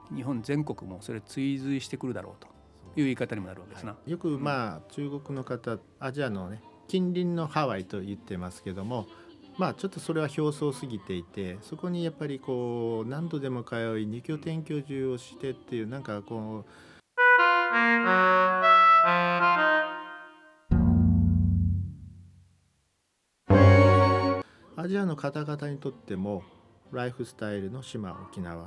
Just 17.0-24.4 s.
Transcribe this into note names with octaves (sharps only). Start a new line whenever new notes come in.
B4
F4
A#3
F#3
E5
F3
F4
D#4
C#2 F#2 F3 A#3
G2 G3 C#4 F#4 A#4 C5 C#5 C#6